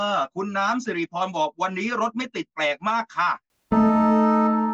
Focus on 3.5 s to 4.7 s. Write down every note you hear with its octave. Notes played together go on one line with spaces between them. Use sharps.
A3 D#4 A4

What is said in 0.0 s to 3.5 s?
อ คุณน้ำสิริพรบอกวันนี้รถไม่ติดแปลกมากค่ะ